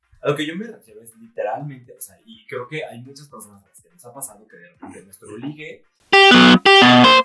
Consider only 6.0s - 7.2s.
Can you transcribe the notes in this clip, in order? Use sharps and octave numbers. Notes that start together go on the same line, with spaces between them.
G4
F#3 B3
G4
B2
A#3 C5